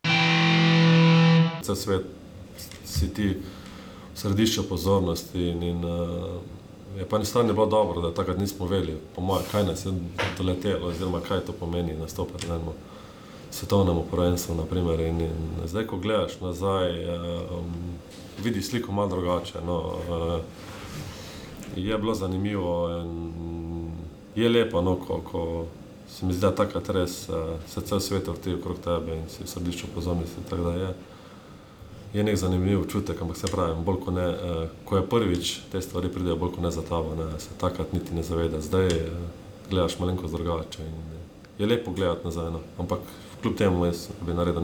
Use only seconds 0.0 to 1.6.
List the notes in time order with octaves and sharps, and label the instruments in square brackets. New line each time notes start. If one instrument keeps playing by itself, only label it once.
[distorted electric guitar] E3 G5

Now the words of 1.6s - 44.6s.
cel svet si ti v središču pozornosti. In, in, uh, je pa ni strani bilo dobro, da takrat nismo vedeli, po mojem, kaj nas je doletelo, oziroma kaj to pomeni nastopati svetovnemu prvenstvu. Naprimer, in, in zdaj, ko gledaš nazaj, um, vidiš sliko malo drugače. No, uh, je bilo zanimivo in je lepo, no, ko, ko se mi zdi, da takrat res uh, se cel svet vrti okrog tebe in si v središču pozornosti. Je, je nek zanimiv občutek, ampak se pravi, bolj ko ne, uh, ko je prvič te stvari pridejo, bolj ko ne za tabo, ne, se takrat niti ne zaveda. Zdaj uh, gledaš malenkost drugače in je lepo gledati nazaj, no, ampak kljub temu jaz bi naredil